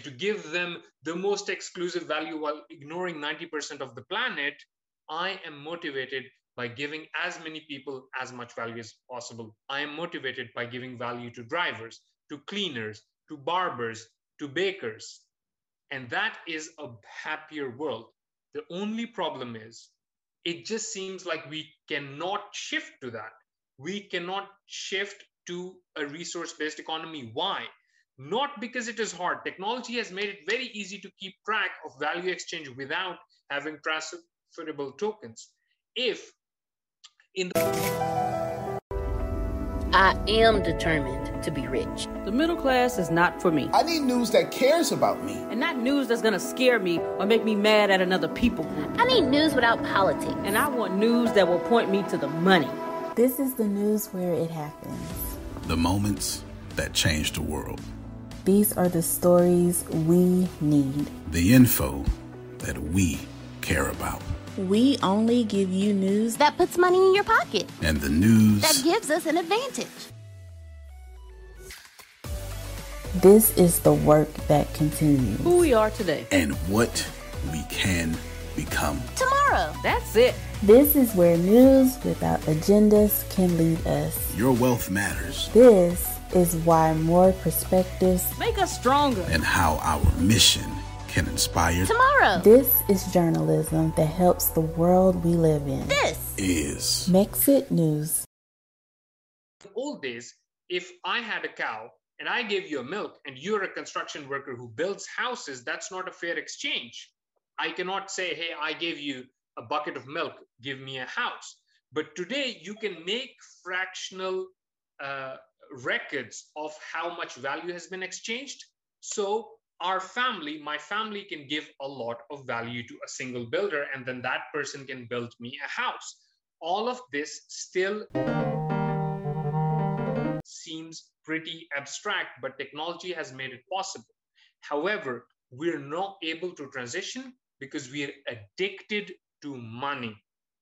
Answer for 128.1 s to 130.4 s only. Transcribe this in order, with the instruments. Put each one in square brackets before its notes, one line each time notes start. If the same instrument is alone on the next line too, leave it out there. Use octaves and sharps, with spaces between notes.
[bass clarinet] C3 [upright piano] C4 D#4
[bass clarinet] D3 [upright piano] A#3 D4
[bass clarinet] D#3
[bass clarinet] D3 [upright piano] A3 C4
[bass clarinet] D#3
[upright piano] G3 A#3
G3
[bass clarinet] D3
D#3
D3
D#3
[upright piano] A3
G3
[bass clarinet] D3 [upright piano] G3 A#3
[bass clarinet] D#3 [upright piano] A3 C4
[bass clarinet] D3 [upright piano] A#3 D4
[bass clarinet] D#3 [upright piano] C4 D#4